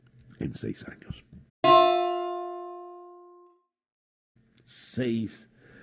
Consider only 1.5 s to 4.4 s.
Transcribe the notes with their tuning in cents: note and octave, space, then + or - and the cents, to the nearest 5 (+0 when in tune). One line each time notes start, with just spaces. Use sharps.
F4 +20 E5 +0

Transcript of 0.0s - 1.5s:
en seis años.